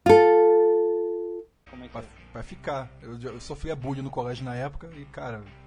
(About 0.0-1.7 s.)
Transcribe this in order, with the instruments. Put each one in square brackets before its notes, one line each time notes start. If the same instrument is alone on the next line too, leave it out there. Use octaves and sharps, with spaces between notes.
[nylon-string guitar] F4 A4